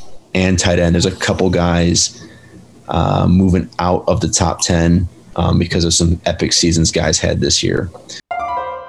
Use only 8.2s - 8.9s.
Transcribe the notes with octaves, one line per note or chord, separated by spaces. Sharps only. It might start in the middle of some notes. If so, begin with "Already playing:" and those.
F5
D6
B5
C5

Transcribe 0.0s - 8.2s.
and tight end. There's a couple guys uh, moving out of the top ten um, because of some epic seasons guys had this year,